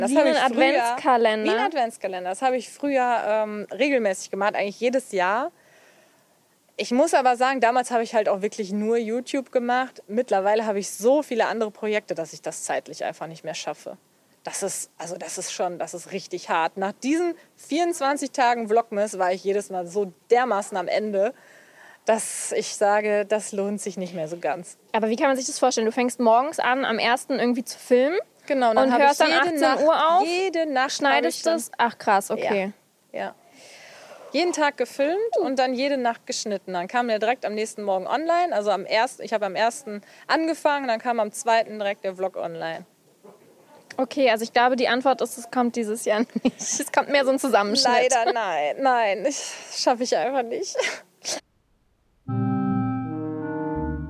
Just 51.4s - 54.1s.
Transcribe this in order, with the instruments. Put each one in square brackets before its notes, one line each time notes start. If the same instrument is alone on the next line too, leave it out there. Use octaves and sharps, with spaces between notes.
[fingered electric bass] A#2 C#3 [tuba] G3 [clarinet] C4
[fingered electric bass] A#2 F#3 A3
[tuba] D#3
[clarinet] D4
[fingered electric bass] D2 A3 B3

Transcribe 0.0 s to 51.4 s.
Das Wie habe ein ich früher- Adventskalender? Wie ein Adventskalender. Das habe ich früher ähm, regelmäßig gemacht, eigentlich jedes Jahr. Ich muss aber sagen, damals habe ich halt auch wirklich nur YouTube gemacht. Mittlerweile habe ich so viele andere Projekte, dass ich das zeitlich einfach nicht mehr schaffe. Das ist, also das ist schon, das ist richtig hart. Nach diesen 24 Tagen Vlogmas war ich jedes Mal so dermaßen am Ende, dass ich sage, das lohnt sich nicht mehr so ganz. Aber wie kann man sich das vorstellen? Du fängst morgens an, am 1. irgendwie zu filmen, Genau, Und habe hörst dann jede 18 Nacht, Uhr auf, Jede Nacht schneidest dann- das? Ach krass, okay. Ja. Jeden Tag gefilmt und dann jede Nacht geschnitten. Dann kam der direkt am nächsten Morgen online. Also am ersten, ich habe am ersten angefangen, dann kam am zweiten direkt der Vlog online. Okay, also ich glaube, die Antwort ist, es kommt dieses Jahr nicht. Es kommt mehr so ein Zusammenschnitt. Leider nein, nein, ich, schaffe ich einfach nicht.